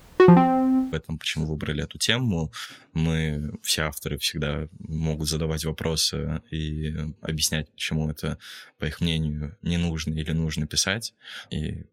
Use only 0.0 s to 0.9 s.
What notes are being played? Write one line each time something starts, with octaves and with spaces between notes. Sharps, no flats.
F#4
F3
C4